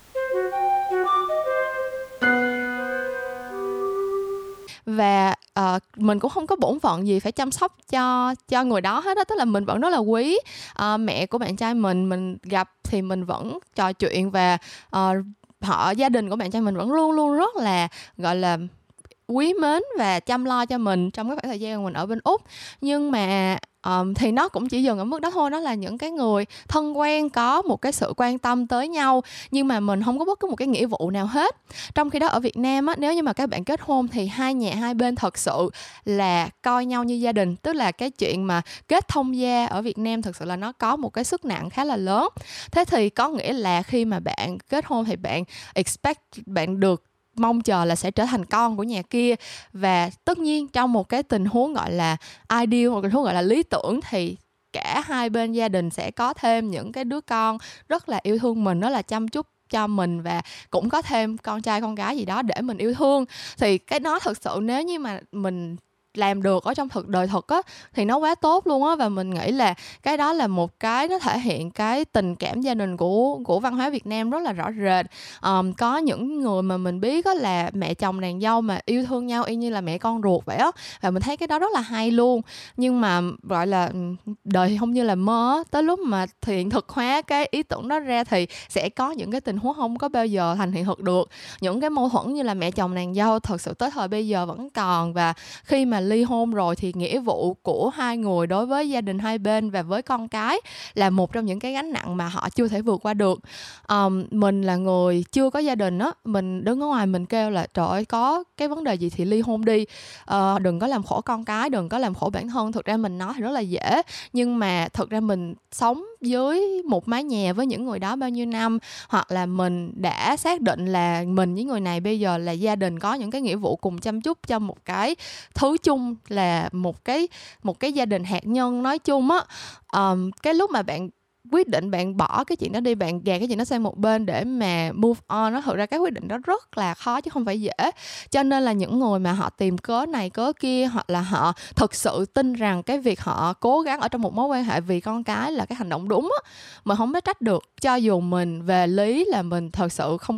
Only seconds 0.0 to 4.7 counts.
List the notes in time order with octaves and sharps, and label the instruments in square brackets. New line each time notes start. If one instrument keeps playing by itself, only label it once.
[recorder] C5
F#4
G5
F#4
D6
D#5
C5
[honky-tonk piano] B3 F#6 C7
[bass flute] C5
G4